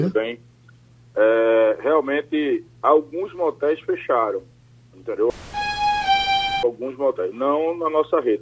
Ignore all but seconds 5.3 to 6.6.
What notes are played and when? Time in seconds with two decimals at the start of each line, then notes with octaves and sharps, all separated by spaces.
5.55 G#5
6.03 G5